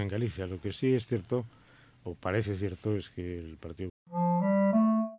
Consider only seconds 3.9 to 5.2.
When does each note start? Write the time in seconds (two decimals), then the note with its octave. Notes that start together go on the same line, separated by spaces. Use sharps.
4.10 F3
4.41 G3
4.73 A3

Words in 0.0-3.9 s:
en Galicia. Lo que sí es cierto, o parece cierto, es que el Partido